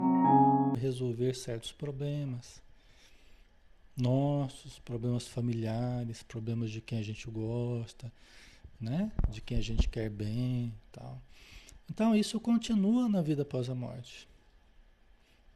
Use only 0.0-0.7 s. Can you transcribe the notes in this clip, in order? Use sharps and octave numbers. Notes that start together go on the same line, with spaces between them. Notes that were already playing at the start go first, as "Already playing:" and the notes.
Already playing: C3 F#3
A#5
C#3 G#5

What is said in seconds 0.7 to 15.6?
resolver certos problemas. Nossos problemas familiares, problemas de quem a gente gosta, né? De quem a gente quer bem, tal. Então isso continua na vida após a morte.